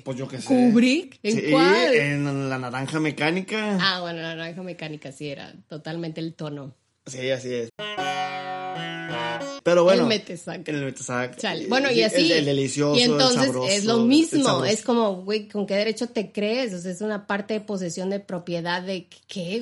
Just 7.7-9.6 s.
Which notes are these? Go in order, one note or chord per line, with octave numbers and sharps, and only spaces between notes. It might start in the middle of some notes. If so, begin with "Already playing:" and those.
G#3
C#3 F#3 F#4
E3
A#2 D#3 E3
C#4